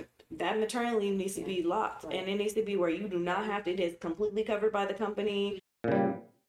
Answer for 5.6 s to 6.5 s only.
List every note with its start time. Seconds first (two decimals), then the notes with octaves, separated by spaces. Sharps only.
5.84 A#2
5.88 C#3
5.92 G3